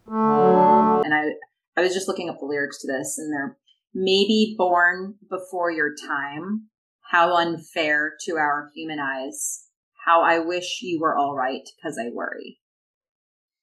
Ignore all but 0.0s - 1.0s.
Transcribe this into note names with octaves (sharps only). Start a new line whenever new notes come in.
A3
D3
F#3
D4
A3
D3